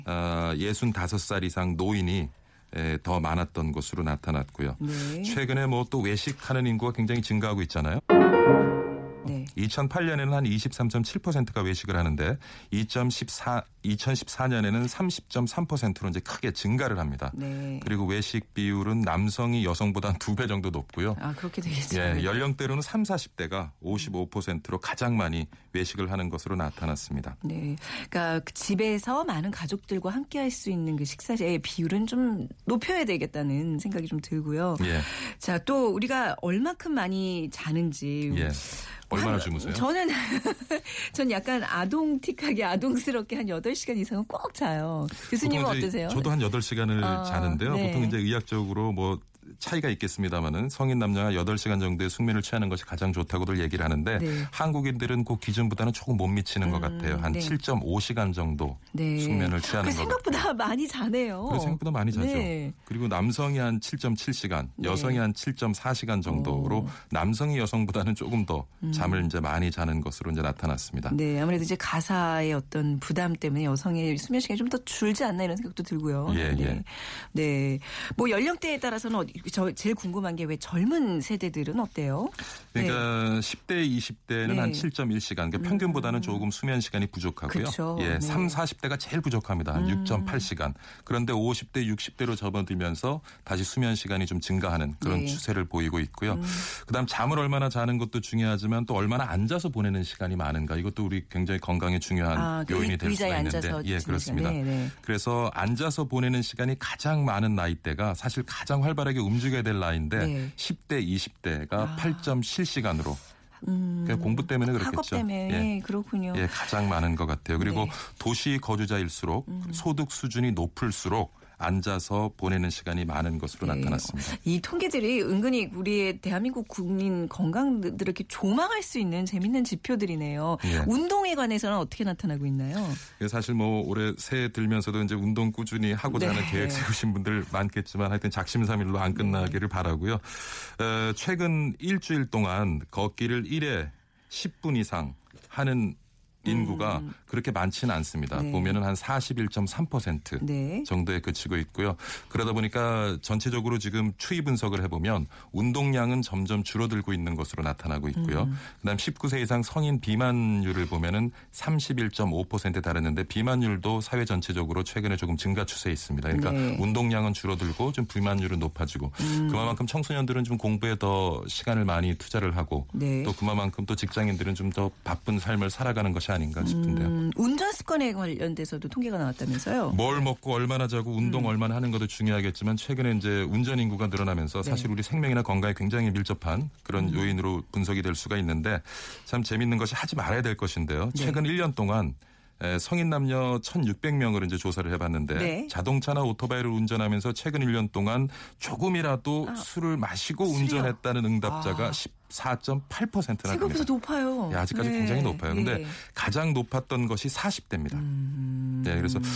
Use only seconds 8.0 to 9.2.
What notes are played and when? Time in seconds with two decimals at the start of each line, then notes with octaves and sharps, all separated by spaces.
8.10 F#2 F3 G#3 F4
8.21 F#4
8.33 A#4
8.46 C#2 C#3 G#3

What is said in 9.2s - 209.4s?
네. 2008년에는 한 23.7%가 외식을 하는데 2014 2014년에는 30.3%로 이제 크게 증가를 합니다. 네. 그리고 외식 비율은 남성이 여성보다 두 배 정도 높고요. 아, 그렇게 되겠죠. 예, 연령대로는 3, 40대가 55%로 가장 많이 외식을 하는 것으로 나타났습니다. 네. 그러니까 그 집에서 많은 가족들과 함께 할 수 있는 그 식사의 비율은 좀 높여야 되겠다는 생각이 좀 들고요. 예. 자, 또 우리가 얼마큼 많이 자는지. 예. 얼마나 한- 주무세요? 저는 전 약간 아동틱하게 아동스럽게 한 8시간 이상은 꼭 자요. 교수님은 어떠세요? 저도 한 8시간을 아, 자는데요. 네. 보통 이제 의학적으로 뭐 차이가 있겠습니다만은 성인 남녀가 8시간 정도의 숙면을 취하는 것이 가장 좋다고들 얘기를 하는데 네. 음, 한국인들은 그 기준보다는 조금 못 미치는 것 같아요. 한 네. 7.5시간 정도 네. 숙면을 취하는 그것 같아요. 생각보다 많이 자네요. 그래 생각보다 많이 자죠. 네. 그리고 남성이 한 7.7시간, 여성이 한 7.4시간 정도로 남성이 여성보다는 조금 더 잠을 이제 많이 자는 것으로 이제 나타났습니다. 음. 네, 아무래도 이제 가사의 어떤 부담 때문에 여성의 수면 시간이 좀 더 줄지 않나 이런 생각도 들고요. 예, 네. 예. 네. 뭐 연령대에 따라서는 어디 저 제일 궁금한 게 왜 젊은 세대들은 어때요? 그러니까 10대, 20대는 네. 한 7.1시간. 그러니까 평균보다는 조금 수면 시간이 부족하고요. 그쵸. 예, 네. 3, 40대가 제일 부족합니다. 한 6.8시간. 그런데 50대, 60대로 접어들면서 다시 수면 시간이 좀 증가하는 그런 네. 추세를 보이고 있고요. 그다음 잠을 얼마나 자는 것도 중요하지만 또 얼마나 앉아서 보내는 시간이 많은가 이것도 우리 굉장히 건강에 중요한 아, 그 요인이 될 수가 있는데 예, 그렇습니다. 네, 네. 그래서 앉아서 보내는 시간이 가장 많은 나이대가 사실 가장 활발하게 움직여야 될 나이인데 네. 아. 10대, 20대가 8.7시간으로 그러니까 공부 때문에 그렇겠죠. 학업 때문에 예. 그렇군요. 예, 가장 많은 것 같아요. 그리고 네. 음. 도시 거주자일수록 소득 수준이 높을수록 앉아서 보내는 시간이 많은 것으로 네. 나타났습니다. 이 통계들이 은근히 우리의 대한민국 국민 건강들을 이렇게 조망할 수 있는 재밌는 지표들이네요. 예. 운동에 관해서는 어떻게 나타나고 있나요? 사실 뭐 올해 새해 들면서도 이제 운동 꾸준히 하고자 하는 네. 계획 세우신 분들 많겠지만 하여튼 작심삼일로 안 끝나기를 바라고요. 어, 최근 일주일 동안 걷기를 1회 10분 이상 하는 인구가 그렇게 많지는 않습니다. 음. 네. 보면은 한 41.3% 네. 정도에 그치고 있고요. 그러다 보니까 전체적으로 지금 추이 분석을 해보면 운동량은 점점 줄어들고 있는 것으로 나타나고 있고요. 음. 그다음 19세 이상 성인 비만율을 보면은 31.5%에 달했는데 비만율도 사회 전체적으로 최근에 조금 증가 추세에 있습니다. 그러니까 네. 음. 운동량은 줄어들고 좀 비만율은 높아지고 그만큼 청소년들은 좀 공부에 더 시간을 많이 투자를 하고 네. 또 그만큼 또 직장인들은 좀 더 바쁜 삶을 살아가는 것이 아닌가 싶은데요. 음, 운전 습관에 관련돼서도 통계가 나왔다면서요? 뭘 먹고 얼마나 자고 운동 음. 얼마나 하는 것도 중요하겠지만 최근에 이제 운전 인구가 늘어나면서 네. 사실 우리 생명이나 건강에 굉장히 밀접한 그런 음. 요인으로 분석이 될 수가 있는데 참 재밌는 것이 하지 말아야 될 것인데요. 네. 최근 1년 동안 에, 성인 남녀 1,600명을 이제 조사를 해봤는데 네. 자동차나 오토바이를 운전하면서 최근 1년 동안 조금이라도 술을 마시고 아, 술이요? 운전했다는 응답자가 아. 14.8%나 생각보다. 높아요. 예, 아직까지 네. 굉장히 높아요. 근데 예. 가장 높았던 것이 40대입니다. 음. 네, 그래서